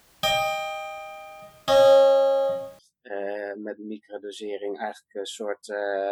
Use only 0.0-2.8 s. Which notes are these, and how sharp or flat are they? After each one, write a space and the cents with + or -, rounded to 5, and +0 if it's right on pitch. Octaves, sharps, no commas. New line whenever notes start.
D#5 +0 G5 +20
C#4 -30 D#5 +0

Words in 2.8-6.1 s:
eh, met microdosering eigenlijk een soort